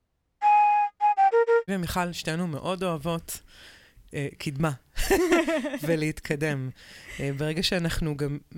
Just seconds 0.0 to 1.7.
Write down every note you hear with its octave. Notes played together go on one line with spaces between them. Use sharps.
G#5
G#5
G5
A#4
A#4